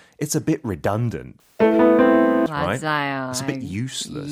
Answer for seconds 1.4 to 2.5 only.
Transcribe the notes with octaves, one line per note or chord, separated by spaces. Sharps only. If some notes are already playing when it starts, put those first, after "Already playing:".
A3 E4 B4 E5
B3
C4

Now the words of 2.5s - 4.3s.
right? 맞아요. It's a bit useless.